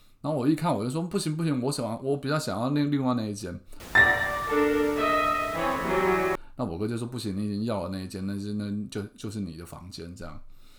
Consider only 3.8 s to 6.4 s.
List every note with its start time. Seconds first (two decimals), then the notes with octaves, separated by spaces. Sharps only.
3.95 D5 A6 A#6
4.49 D4 A4 A#4
4.96 D#5 E5
5.54 E3 C4 C#5
5.82 E3 F#3 G3